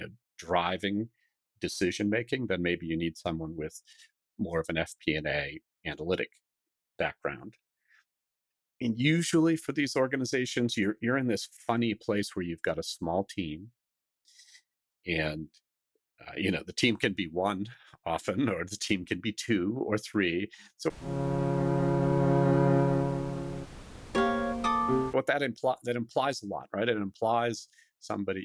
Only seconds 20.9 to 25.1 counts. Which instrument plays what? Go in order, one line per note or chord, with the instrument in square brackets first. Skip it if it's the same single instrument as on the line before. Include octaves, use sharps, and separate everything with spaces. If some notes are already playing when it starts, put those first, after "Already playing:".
[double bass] C#3 F3
[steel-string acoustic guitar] A#3 A#4 C5 [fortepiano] G4 [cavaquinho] C#5 F5
[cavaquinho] A4 D6 D#6
[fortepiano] C3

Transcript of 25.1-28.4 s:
what that imply that implies a lot, right? It implies somebody